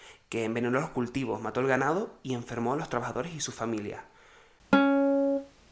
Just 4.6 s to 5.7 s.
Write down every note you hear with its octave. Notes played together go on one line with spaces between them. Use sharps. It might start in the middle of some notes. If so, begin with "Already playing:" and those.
C#4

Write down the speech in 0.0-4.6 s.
que envenenó los cultivos, mató el ganado y enfermó a los trabajadores y sus familias.